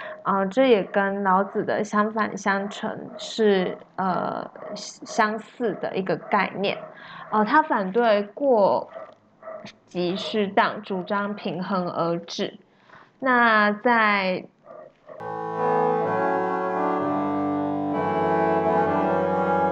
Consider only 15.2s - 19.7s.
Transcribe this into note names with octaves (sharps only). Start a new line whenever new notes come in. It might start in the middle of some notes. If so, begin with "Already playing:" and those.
Already playing: A2 E3 A3
B3
A2 F#3 A3 C#4
C#4
D4
G2 D3 G3
F#2 E3 A3 E4
B3
C#4
F#2 E3 G3 D4
C#4
C#4